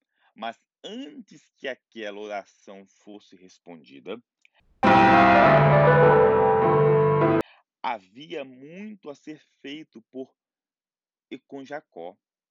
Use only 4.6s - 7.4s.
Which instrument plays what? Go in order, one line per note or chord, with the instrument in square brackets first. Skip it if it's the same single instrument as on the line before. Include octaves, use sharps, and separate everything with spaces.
[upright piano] B1 A2 G3 C4 [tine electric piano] G5
[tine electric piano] F5
D5
[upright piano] E1 D2 D3 [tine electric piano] E5
[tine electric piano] D5
B4
[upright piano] G1 F2 C3 [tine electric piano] A4
[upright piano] G2 D3 F3 A3
A2 F3 B3 E4